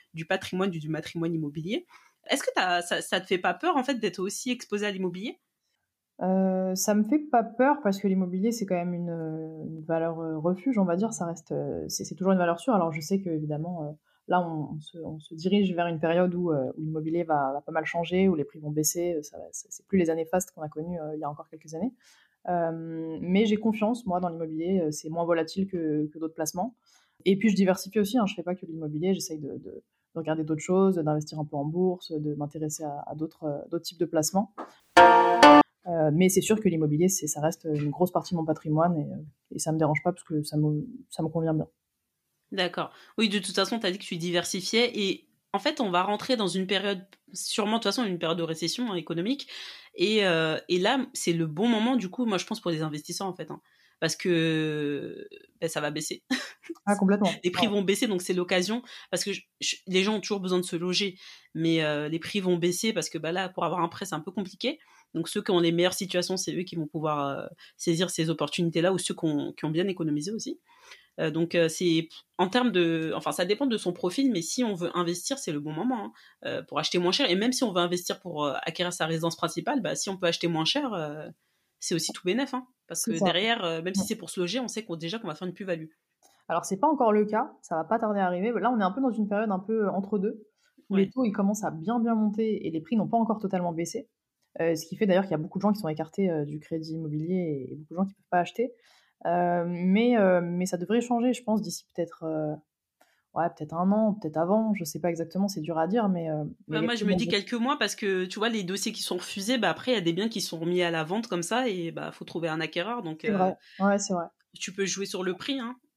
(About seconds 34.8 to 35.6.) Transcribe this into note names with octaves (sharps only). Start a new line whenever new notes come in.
F3 A#3
D3 D4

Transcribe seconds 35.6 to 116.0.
Euh, mais c'est sûr que l'immobilier, c'est ça reste une grosse partie de mon patrimoine et, euh, et ça me dérange pas parce que ça me ça me convient bien. D'accord. Oui, de toute façon, tu as dit que tu diversifiais et en fait, on va rentrer dans une période, sûrement de toute façon, une période de récession hein, économique. Et, euh, et là, c'est le bon moment, du coup, moi, je pense, pour les investisseurs, en fait. Hein parce que ben, ça va baisser. Ah, complètement. les prix vont baisser, donc c'est l'occasion parce que les gens ont toujours besoin de se loger, mais euh, les prix vont baisser parce que bah là, pour avoir un prêt, c'est un peu compliqué. Donc ceux qui ont les meilleures situations, c'est eux qui vont pouvoir euh, saisir ces opportunités-là, ou ceux qui ont, qui ont bien économisé aussi. Euh, donc c'est en termes de, enfin ça dépend de son profil, mais si on veut investir, c'est le bon moment hein, pour acheter moins cher. Et même si on veut investir pour acquérir sa résidence principale, bah si on peut acheter moins cher c'est aussi tout bénef, hein, parce que derrière, euh, même si c'est pour se loger, on sait qu'on déjà qu'on va faire une plus-value. Alors c'est pas encore le cas, ça va pas tarder à arriver. Là, on est un peu dans une période un peu euh, entre deux, où les taux ils commencent à bien bien monter et les prix n'ont pas encore totalement baissé. Euh, ce qui fait d'ailleurs qu'il y a beaucoup de gens qui sont écartés du crédit immobilier et, beaucoup de gens qui peuvent pas acheter. mais mais ça devrait changer, je pense, d'ici peut-être ouais, peut-être un an, peut-être avant, je sais pas exactement, c'est dur à dire, mais. Euh, bah, moi, je me dis quelques mois parce que tu vois, les dossiers qui sont refusés, bah après, il y a des biens qui sont remis à la vente comme ça et bah faut trouver un acquéreur. Donc. C'est vrai. Euh, ouais, c'est vrai. Tu peux jouer sur le prix, hein.